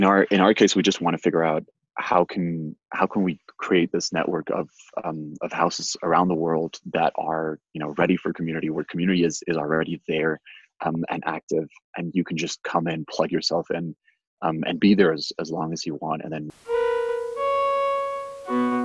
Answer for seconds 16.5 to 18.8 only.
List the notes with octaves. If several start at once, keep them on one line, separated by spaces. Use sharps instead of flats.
A#4 B4
C#5
B3 F#4